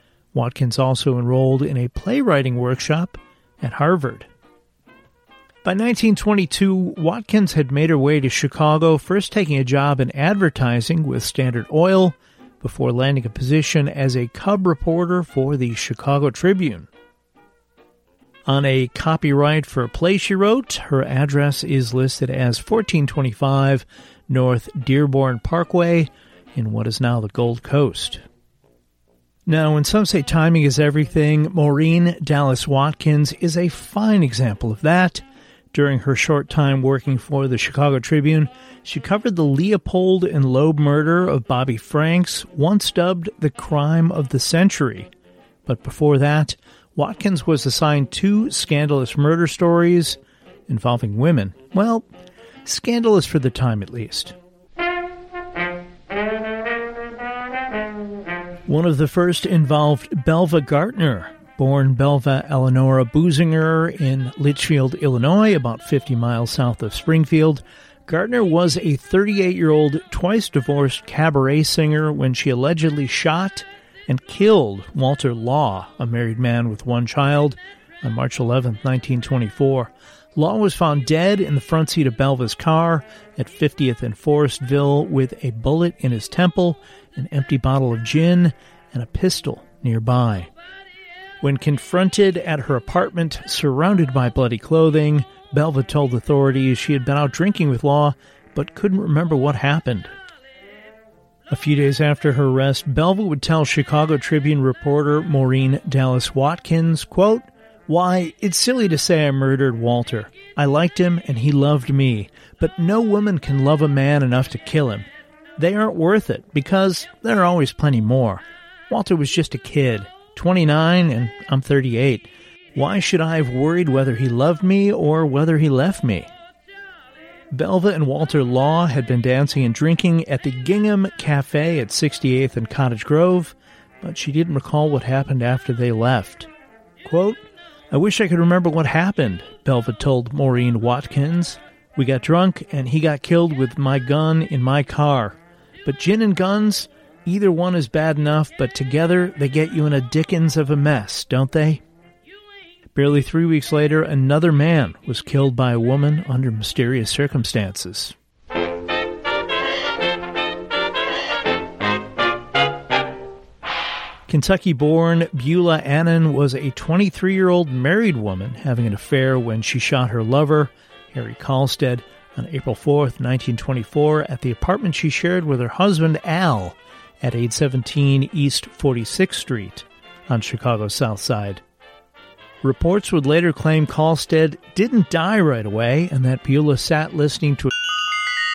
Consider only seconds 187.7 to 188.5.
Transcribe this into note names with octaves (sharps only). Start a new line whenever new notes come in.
F#6 F7
F#7
D#6
F7
D#6 C7
F#6 B6
A#6